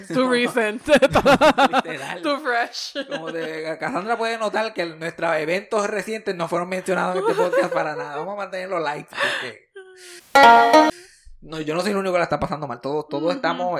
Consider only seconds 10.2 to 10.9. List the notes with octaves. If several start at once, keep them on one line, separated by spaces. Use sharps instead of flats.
C#4
A#3
D#4